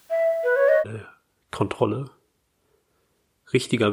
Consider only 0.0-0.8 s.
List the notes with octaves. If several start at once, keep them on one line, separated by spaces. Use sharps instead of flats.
E5
B4
C#5
D#5